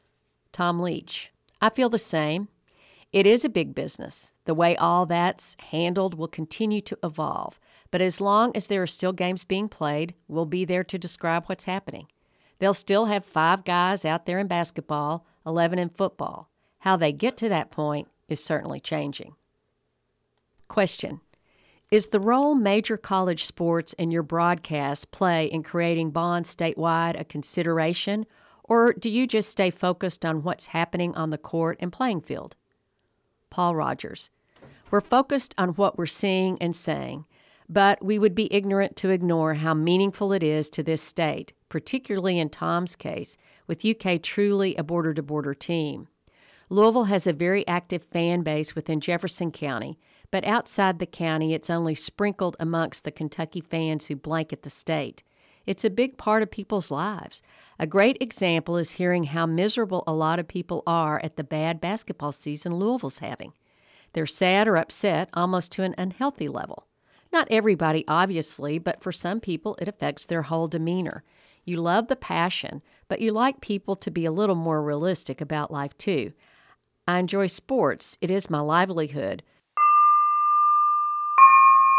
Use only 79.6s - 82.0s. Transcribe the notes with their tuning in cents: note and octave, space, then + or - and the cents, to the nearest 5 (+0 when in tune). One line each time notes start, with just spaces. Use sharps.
D6 +35
C#6 -45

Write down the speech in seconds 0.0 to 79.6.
Tom Leach. I feel the same. It is a big business. The way all that's handled will continue to evolve. But as long as there are still games being played, we'll be there to describe what's happening. They'll still have five guys out there in basketball, 11 in football. How they get to that point is certainly changing. Question Is the role major college sports and your broadcasts play in creating bonds statewide a consideration, or do you just stay focused on what's happening on the court and playing field? Paul Rogers. We're focused on what we're seeing and saying, but we would be ignorant to ignore how meaningful it is to this state, particularly in Tom's case, with UK truly a border to border team. Louisville has a very active fan base within Jefferson County, but outside the county it's only sprinkled amongst the Kentucky fans who blanket the state. It's a big part of people's lives. A great example is hearing how miserable a lot of people are at the bad basketball season Louisville's having. They're sad or upset almost to an unhealthy level. Not everybody, obviously, but for some people it affects their whole demeanor. You love the passion, but you like people to be a little more realistic about life too. I enjoy sports, it is my livelihood,